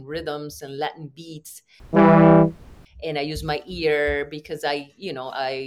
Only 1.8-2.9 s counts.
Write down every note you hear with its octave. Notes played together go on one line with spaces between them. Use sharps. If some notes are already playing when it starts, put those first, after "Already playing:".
E3 G3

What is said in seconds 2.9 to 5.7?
and I use my ear because I, you know, I